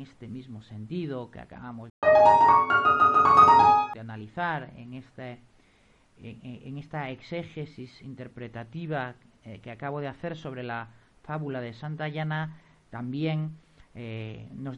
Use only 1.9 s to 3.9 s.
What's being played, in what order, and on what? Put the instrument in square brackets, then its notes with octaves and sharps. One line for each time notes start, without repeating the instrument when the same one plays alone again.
[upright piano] D#5
G#5
A#5
A#5
C#6
F6
D#6
D#6
D#6
C#6
D#6
A#5
G#5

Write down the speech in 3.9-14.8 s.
de analizar en, este, en, esta exégesis interpretativa eh, que acabo de hacer sobre la fábula de Santa Llana también eh, nos